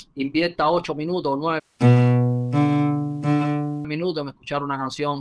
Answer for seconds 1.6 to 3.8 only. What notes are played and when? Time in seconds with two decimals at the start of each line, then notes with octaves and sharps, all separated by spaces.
1.81 B2
2.53 D3
3.24 D3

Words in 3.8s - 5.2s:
minutos en escuchar una canción